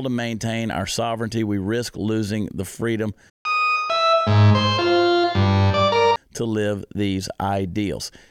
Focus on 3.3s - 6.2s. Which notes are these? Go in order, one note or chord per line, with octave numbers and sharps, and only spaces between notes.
D#6
E5
G#2
C5
F4
G2
D5
A#4